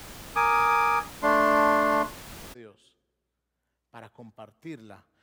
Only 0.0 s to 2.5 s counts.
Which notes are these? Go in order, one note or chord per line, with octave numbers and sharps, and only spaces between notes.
A#4 G#5 D6 D#6
A3 D4 C6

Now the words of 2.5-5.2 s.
Dios? Para compartirla,